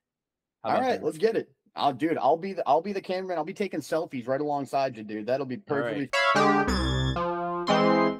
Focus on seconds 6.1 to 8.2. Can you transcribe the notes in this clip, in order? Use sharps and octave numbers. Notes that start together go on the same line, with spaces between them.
C#5 E5 F5 B5
D3 G#3 G4
C2 G#6 A6
F3
E3 G#3 C4 C6